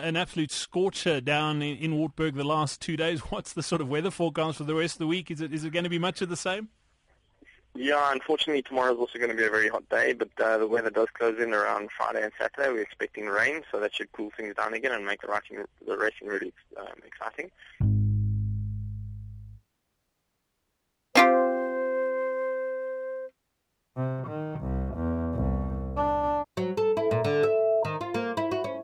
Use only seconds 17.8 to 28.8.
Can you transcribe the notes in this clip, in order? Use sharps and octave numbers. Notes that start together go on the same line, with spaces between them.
G#1 G#2
C4 F4 G4 C5
C3
D#3
C2
E2
C2
D4
F#3
A4
E4
A#2
D3
E5
D#3
F4
A#3
E4
F#4
C#4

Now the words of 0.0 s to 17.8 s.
an absolute scorcher down in, in Wartburg the last two days. What's the sort of weather forecast for the rest of the week? Is it is it going to be much of the same? Yeah, unfortunately, tomorrow is also going to be a very hot day, but uh, the weather does close in around Friday and Saturday. We're expecting rain, so that should cool things down again and make the racing, the racing really um, exciting.